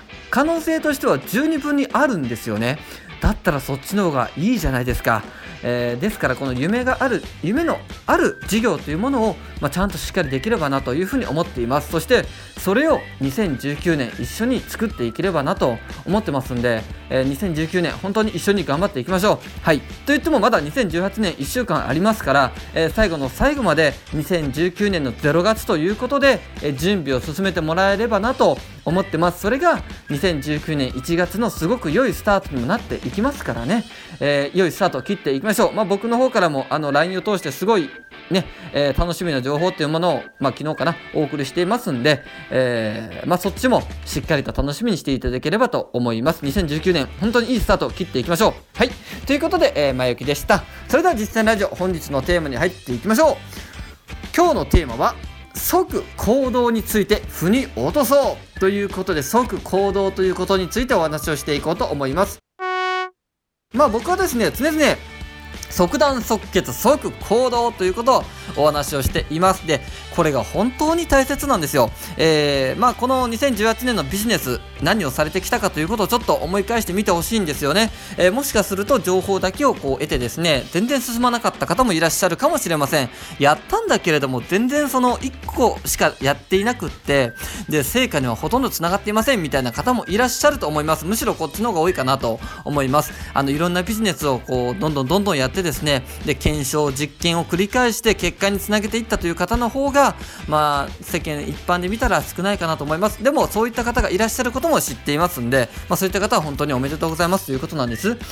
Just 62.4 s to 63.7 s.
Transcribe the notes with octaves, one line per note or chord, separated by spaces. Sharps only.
F#4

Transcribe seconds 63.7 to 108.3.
まあ僕はですね常々即断即決即行動ということをお話をしています。で これが本当に大切なんですよ、えーまあ、この2018年のビジネス何をされてきたかということをちょっと思い返してみてほしいんですよね、えーもしかすると情報だけをこう得てですね全然進まなかった方もいらっしゃるかもしれません。やったんだけれども全然その1個しかやっていなくって で成果にはほとんどつながっていませんみたいな方もいらっしゃると思います。むしろこっちの方が多いかなと思います。あのいろんなビジネスをこうどんどんどんどんやってですねで検証実験を繰り返して結果につなげていったという方の方がまあ世間一般で見たら少ないかなと思います。でもそういった方がいらっしゃることも知っていますんで、まあ、そういった方は本当におめでとうございますということなんです。